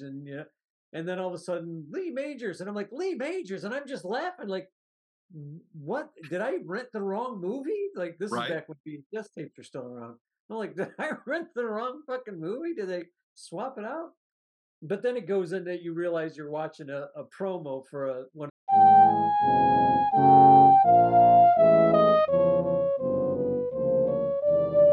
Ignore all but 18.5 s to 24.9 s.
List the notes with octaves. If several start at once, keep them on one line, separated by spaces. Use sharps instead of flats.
A2 E3 G#3 G5
G#5
F#1 E2 B2 G#3 C4
F#2 C#3 F#3 A3 G5
A#1 A#2 F3 A#3 F5
A1 A2 E3 G#3 E5
D#5
E2 C#3 F3 C#5
C#5
G1 F#2 C#3 F#3 B3 C5
B4
D2 C#3 F3 A#3 C5
C#5
E2 C3 D#3 G#3 B3 D5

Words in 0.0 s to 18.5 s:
And, you know, and then all of a sudden, Lee Majors. And I'm like, Lee Majors. And I'm just laughing like, what did I rent the wrong movie? Like this Right. is back when VHS tapes are still around. I'm like, did I rent the wrong fucking movie? Did they swap it out? But then it goes into you realize you're watching a, a promo for a, one